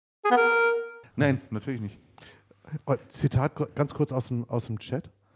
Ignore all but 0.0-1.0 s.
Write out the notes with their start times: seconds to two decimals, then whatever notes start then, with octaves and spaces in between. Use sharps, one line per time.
0.25 G#4
0.31 B3
0.37 A#4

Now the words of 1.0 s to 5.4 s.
Nein, natürlich nicht. Oh, Zitat ganz kurz aus dem, aus dem Chat.